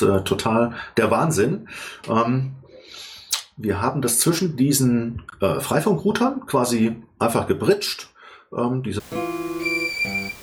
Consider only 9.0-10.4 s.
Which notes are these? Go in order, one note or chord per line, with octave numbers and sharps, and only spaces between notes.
E3 F4
D7
G2 G3